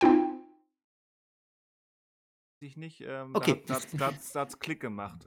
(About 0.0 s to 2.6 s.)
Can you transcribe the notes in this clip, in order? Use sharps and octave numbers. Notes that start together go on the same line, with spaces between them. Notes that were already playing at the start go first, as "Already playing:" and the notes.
C4 D#4 F4 G5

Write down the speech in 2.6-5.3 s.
ich nicht. Ähm, Okay. Da, da, da, da hat's Klick gemacht.